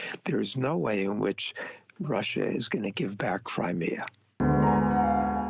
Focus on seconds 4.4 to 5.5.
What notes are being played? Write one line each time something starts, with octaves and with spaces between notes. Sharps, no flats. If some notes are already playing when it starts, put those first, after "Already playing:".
Already playing: D2 D3 G#3 B3
A#5
G#5
F#5
F5
G#5